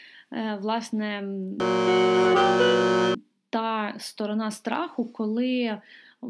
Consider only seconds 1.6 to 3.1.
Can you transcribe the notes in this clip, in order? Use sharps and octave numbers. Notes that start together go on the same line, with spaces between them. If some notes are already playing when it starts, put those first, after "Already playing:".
Already playing: A#2 F#3
F#4
F#4
A#2 F#3 G4
B4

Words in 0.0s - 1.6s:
е, власне